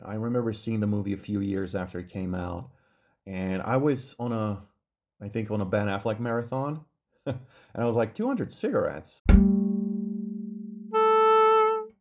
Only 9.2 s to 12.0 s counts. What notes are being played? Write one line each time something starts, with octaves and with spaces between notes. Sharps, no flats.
G3 A3
A4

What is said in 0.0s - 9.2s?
I remember seeing the movie a few years after it came out, and I was on a, I think on a Ben Affleck marathon, and I was like, 200 cigarettes.